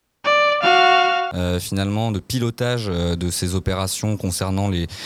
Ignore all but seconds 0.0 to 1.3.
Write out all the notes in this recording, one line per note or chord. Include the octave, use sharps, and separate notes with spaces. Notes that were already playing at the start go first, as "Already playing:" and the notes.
D5
F#4 F5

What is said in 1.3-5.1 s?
finalement, de pilotage de ces opérations concernant les,